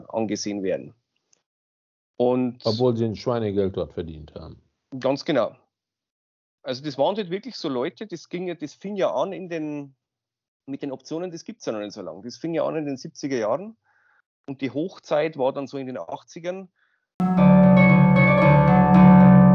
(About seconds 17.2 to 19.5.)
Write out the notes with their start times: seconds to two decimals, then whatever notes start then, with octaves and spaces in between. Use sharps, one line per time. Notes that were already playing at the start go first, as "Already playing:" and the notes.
Already playing: F#3 E5
17.37 D2 D5
17.63 C#3
17.77 C#5
17.89 D2
18.16 C#3 C#5
18.27 D5
18.37 D2 C#5
18.67 F#3
18.94 D2
19.20 C#3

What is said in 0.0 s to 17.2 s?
angesehen werden. Und Obwohl sie ein Schweinegeld dort verdient haben. Ganz genau. Also das waren halt wirklich so Leute, das ging das fing ja an in den, mit den Optionen, das gibt es ja noch nicht so lange. Das fing ja an in den 70er Jahren und die Hochzeit war dann so in den 80ern